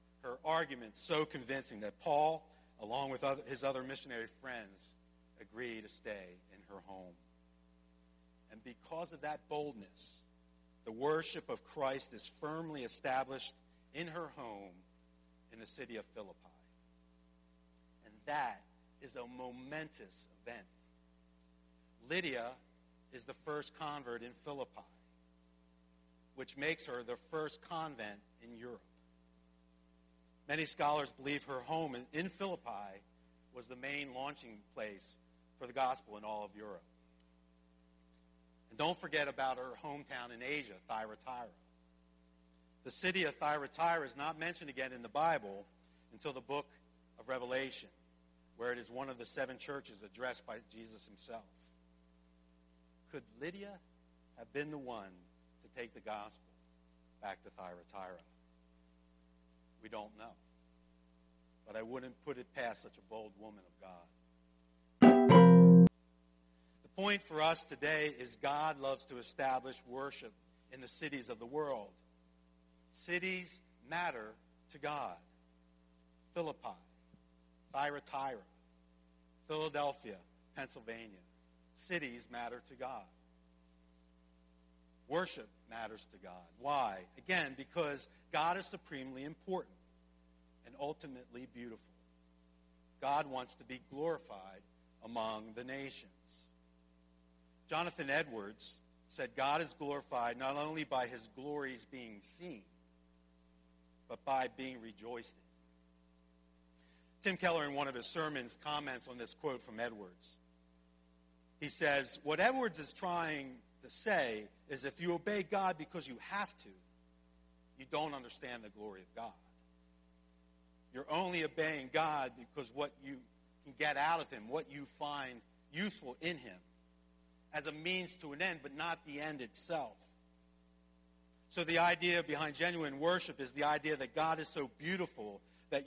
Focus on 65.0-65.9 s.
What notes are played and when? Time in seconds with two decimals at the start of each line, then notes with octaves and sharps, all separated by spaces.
65.02 B3 G4 E5
65.29 C3 F3 A#4 B5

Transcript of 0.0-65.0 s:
her arguments so convincing that Paul, along with other, his other missionary friends, agreed to stay in her home. And because of that boldness, the worship of Christ is firmly established in her home in the city of Philippi. And that is a momentous event. Lydia is the first convert in Philippi which makes her the first convent in Europe. Many scholars believe her home in Philippi was the main launching place for the gospel in all of Europe. And don't forget about her hometown in Asia, Thyatira. The city of Thyatira is not mentioned again in the Bible until the book of Revelation, where it is one of the seven churches addressed by Jesus himself. Could Lydia have been the one to take the gospel back to Thyatira? We don't know. But I wouldn't put it past such a bold woman of God.